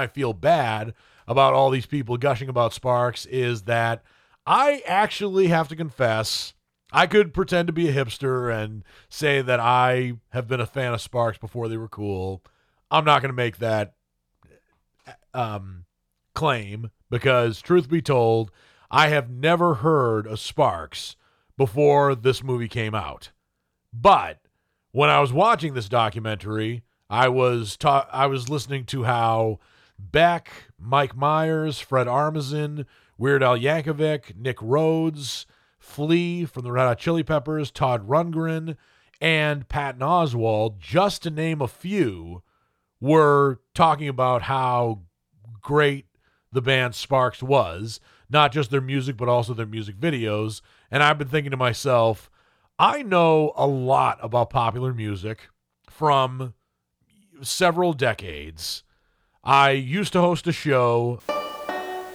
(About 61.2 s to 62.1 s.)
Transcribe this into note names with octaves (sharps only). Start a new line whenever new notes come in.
D5
F#4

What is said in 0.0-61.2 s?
I feel bad about all these people gushing about Sparks is that I actually have to confess I could pretend to be a hipster and say that I have been a fan of Sparks before they were cool. I'm not going to make that um, claim because, truth be told, I have never heard of Sparks before this movie came out. But when I was watching this documentary, I was ta- I was listening to how Beck, Mike Myers, Fred Armisen, Weird Al Yankovic, Nick Rhodes, Flea from the Red Hot Chili Peppers, Todd Rundgren, and Patton Oswalt, just to name a few, were talking about how great the band Sparks was, not just their music, but also their music videos. And I've been thinking to myself, I know a lot about popular music from several decades. I used to host a show,